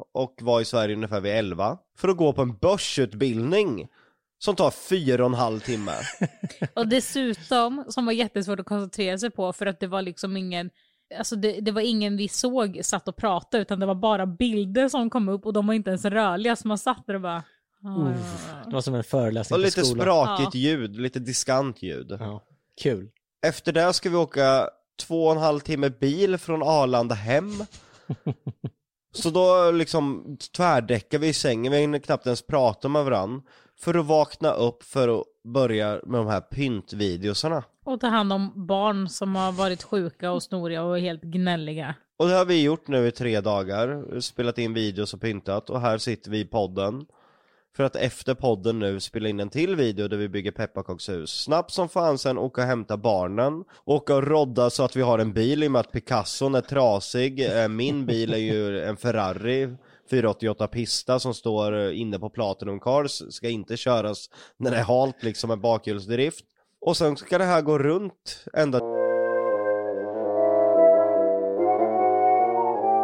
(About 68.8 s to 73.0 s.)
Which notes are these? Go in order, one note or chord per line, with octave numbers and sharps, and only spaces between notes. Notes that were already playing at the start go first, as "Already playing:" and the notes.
Already playing: A#2
C5
G#2
C#5
G2 C5
G#2
A2 B4
G#2
F5
E4 E5
G2
G#2
G2
G#2 F4 F5
F#4 F#5
A2 F4 F5
F#4 F#5
G#2
A#2
A#5
A5
G#5
G#2
A2 G4 G5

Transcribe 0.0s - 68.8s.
och vara i Sverige ungefär vid 11. För att gå på en börsutbildning som tar fyra och en halv timme. Och dessutom, som var jättesvårt att koncentrera sig på för att det var liksom ingen, alltså det, det var ingen vi såg satt och pratade utan det var bara bilder som kom upp och de var inte ens rörliga så man satt där och bara... "Ah." Det var som en föreläsning Och lite skolan. sprakigt Ja. ljud, lite diskant ljud. Ja, kul. Efter det ska vi åka två och en halv timme bil från Arlanda hem. Så då liksom tvärdäckar vi i sängen, vi hinner knappt ens prata med varandra. För att vakna upp för att börja med de här pyntvideosarna. Och ta hand om barn som har varit sjuka och snoriga och helt gnälliga. Och det har vi gjort nu i tre dagar, spelat in videos och pyntat och här sitter vi i podden. För att efter podden nu spela in en till video där vi bygger pepparkakshus. Snabbt som fan sen åka och hämta barnen, åka och rodda så att vi har en bil i och med att Picasson är trasig, Eh, min bil är ju en Ferrari 488 Pista som står inne på Platinum Cars, ska inte köras när det är halt liksom med bakhjulsdrift. Och sen ska det här gå runt ända